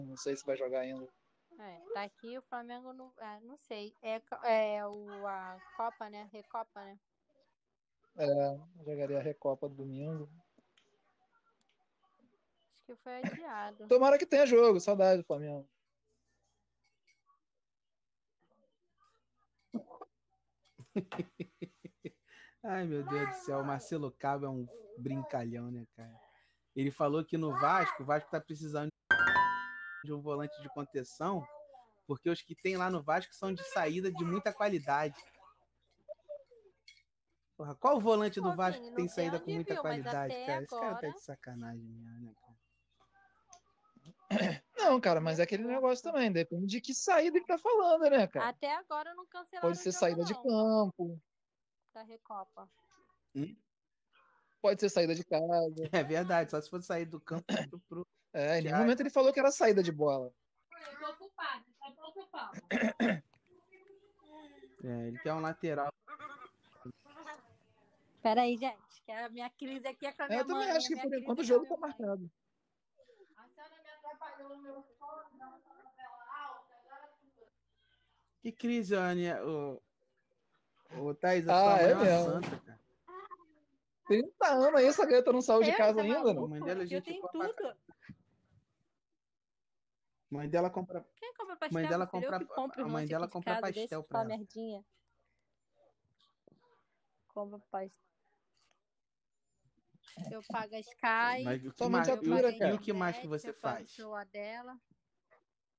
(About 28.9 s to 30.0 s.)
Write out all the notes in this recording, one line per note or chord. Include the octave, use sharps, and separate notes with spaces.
G6
F6
A6
B5